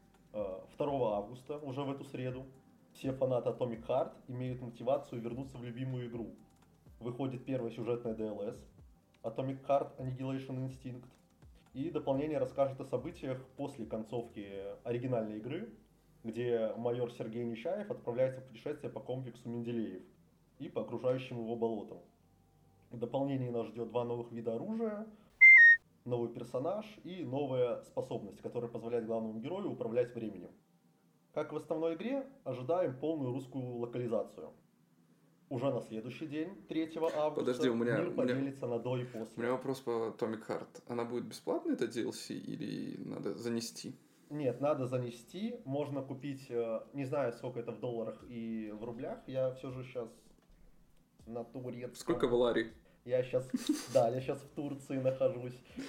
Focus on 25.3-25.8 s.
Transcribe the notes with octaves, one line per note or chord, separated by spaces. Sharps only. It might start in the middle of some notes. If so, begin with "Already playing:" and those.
C7
A#6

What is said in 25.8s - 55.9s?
новый персонаж и новая способность, которая позволяет главному герою управлять временем. Как в основной игре, ожидаем полную русскую локализацию– уже на следующий день, 3 августа, Подожди, у меня, мир поделится меня, на до и после. У меня вопрос по Atomic Heart. Она будет бесплатной, это DLC, или надо занести? Нет, надо занести. Можно купить, э, не знаю, сколько это в долларах и в рублях. Я все же сейчас на турецком. Сколько в Ларе? Я сейчас, да, я сейчас в Турции нахожусь.